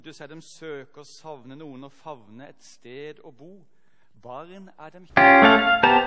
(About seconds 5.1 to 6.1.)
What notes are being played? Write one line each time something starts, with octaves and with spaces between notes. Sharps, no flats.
C#4 F4 G4
A3 C#4 A4 F5
F5
B3 G4 C5 A5 A#5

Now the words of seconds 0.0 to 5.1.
du ser dem søke og savne noen og favne et sted å bo. Barn er dem